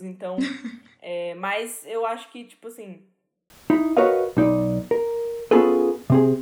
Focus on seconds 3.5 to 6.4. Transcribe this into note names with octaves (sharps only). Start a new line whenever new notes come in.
D#4 E4
F#4 A#4 B4 C#5 D#5 F5
B1 D#4 D5
A#4
B3 C#4 F4 G#4 A4 B4
C3 C4 G#4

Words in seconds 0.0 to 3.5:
Então, é, mas eu acho que, tipo assim,